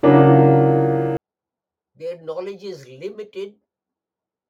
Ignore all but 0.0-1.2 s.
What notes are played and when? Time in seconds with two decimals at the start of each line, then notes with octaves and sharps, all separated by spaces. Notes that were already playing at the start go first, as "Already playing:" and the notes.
0.03 C#3 F#3 A#3 D4 E4
0.28 F4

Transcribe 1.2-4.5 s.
Their knowledge is limited